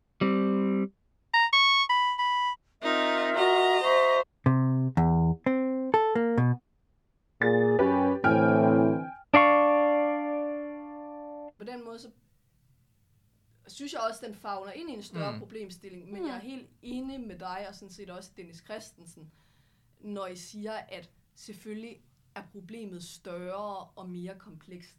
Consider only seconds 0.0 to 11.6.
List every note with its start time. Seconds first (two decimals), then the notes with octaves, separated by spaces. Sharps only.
0.21 G3 C4
1.34 A#5
1.53 C#6
1.89 B5
2.19 B5
2.83 C4 D#4 F4 A#4 E5
3.36 F#4 D#5 A#5
3.83 C5 E5 C#6
4.46 C3
4.97 E2
5.46 C4
5.94 A4
6.15 A#3
6.38 B2
7.42 A#2 G#4 A6
7.79 F#2 C#4 G4 B4
8.24 A2 D3 E3 C4 G5 G#5 F6
9.34 D4 D5 F5 C#6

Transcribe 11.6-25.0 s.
på den måde, så synes jeg også, den fagner ind i en større Mm. mm. problemstilling, men Mm. jeg er helt enig med dig, og sådan set også Dennis Christensen, når I siger, at selvfølgelig er problemet større og mere komplekst